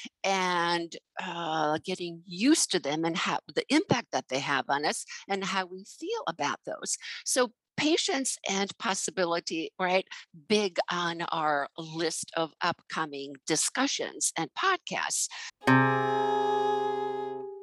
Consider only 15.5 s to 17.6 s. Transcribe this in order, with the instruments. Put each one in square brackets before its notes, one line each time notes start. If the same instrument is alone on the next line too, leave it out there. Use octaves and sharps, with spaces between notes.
[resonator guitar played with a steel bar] C3 [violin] G#4